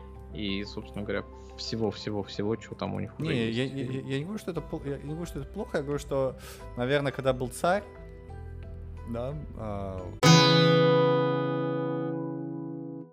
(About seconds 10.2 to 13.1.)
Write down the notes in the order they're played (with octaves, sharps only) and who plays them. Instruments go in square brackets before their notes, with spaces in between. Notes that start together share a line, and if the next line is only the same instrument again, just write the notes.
[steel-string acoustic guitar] C#3 E3 [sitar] B3